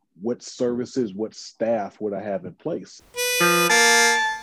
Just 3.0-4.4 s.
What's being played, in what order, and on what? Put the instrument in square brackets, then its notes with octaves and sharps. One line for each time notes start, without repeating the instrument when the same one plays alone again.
[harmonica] B4
[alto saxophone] F3
[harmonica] A#3 [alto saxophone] A5